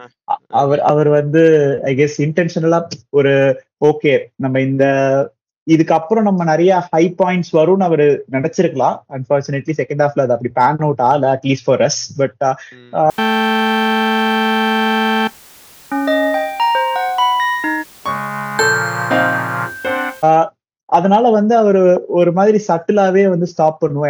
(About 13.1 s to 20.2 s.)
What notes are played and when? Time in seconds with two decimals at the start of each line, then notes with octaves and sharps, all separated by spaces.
13.18 A3 G5
15.92 C#4
16.07 D#5
16.34 G5
16.60 A#5
16.75 C5
16.96 F#5
17.18 B5
17.40 A#6
17.64 D#4
18.06 C#3 G#3 C#6
18.59 A#2 C#3 F3 A4 G6
19.11 C4 D#4 F5
19.85 C4 D4 C5 F#5